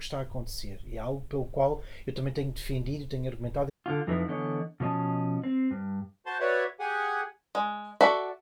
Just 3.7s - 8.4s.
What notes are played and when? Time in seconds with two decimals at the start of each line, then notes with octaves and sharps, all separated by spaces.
3.86 D3 E3 F4
4.07 F2 F3 D#4 E4 B4
4.28 D3 E3 B3 C#5 D#5
4.80 B2 F3 C#4 D#5 A5
5.44 C4
5.71 G2
6.26 F#4 C5 A5 C6
6.40 F#4 B4 C#5 D5 E5 F#5
6.79 G4 G#4 F#5 G#5
7.55 G#3
8.01 F#4 A4 D5 E5 B5